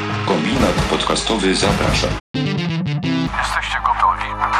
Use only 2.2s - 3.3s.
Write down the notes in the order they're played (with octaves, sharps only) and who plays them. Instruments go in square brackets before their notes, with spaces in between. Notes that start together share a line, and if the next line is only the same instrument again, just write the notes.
[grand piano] D3 [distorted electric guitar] C4
[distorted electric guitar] G3
F3
E3
D3
[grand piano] C3 [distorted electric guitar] E3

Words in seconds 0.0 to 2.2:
Kombinat podcastowy zaprasza.